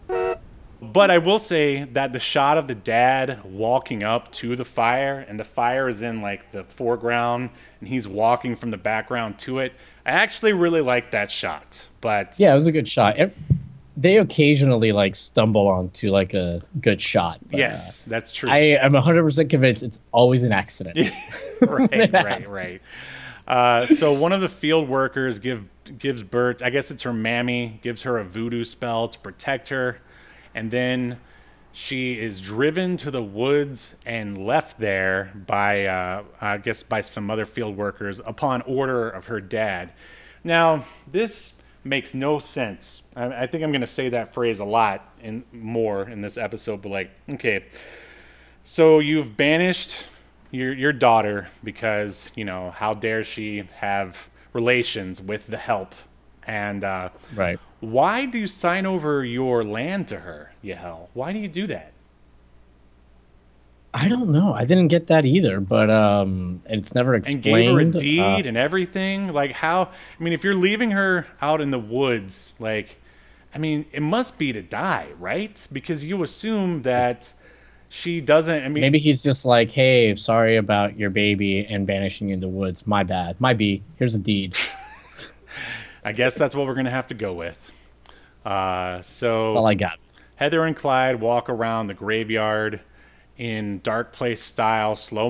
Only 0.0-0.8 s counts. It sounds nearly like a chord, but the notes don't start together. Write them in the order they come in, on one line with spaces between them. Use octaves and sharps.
F#4 A#4 E5